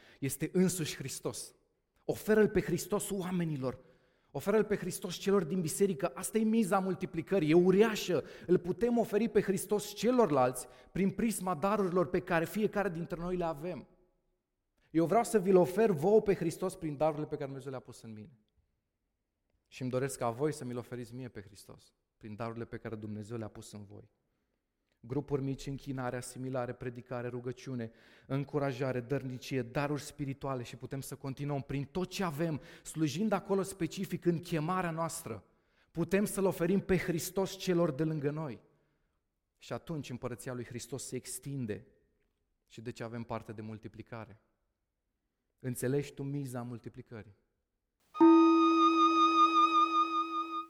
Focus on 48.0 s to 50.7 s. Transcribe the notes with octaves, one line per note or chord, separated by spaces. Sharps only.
E4 D#6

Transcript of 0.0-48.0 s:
este însuși Hristos. Oferă-L pe Hristos oamenilor, oferă-L pe Hristos celor din biserică. Asta e miza multiplicării, e uriașă. Îl putem oferi pe Hristos celorlalți prin prisma darurilor pe care fiecare dintre noi le avem. Eu vreau să vi-l ofer vouă pe Hristos prin darurile pe care Dumnezeu le-a pus în mine. Și îmi doresc ca voi să mi-l oferiți mie pe Hristos, prin darurile pe care Dumnezeu le-a pus în voi. Grupuri mici, închinare, asimilare, predicare, rugăciune, încurajare, dărnicie, daruri spirituale și putem să continuăm prin tot ce avem, slujind acolo specific în chemarea noastră. Putem să-L oferim pe Hristos celor de lângă noi. Și atunci împărăția lui Hristos se extinde și de ce avem parte de multiplicare. Înțelegi tu miza multiplicării?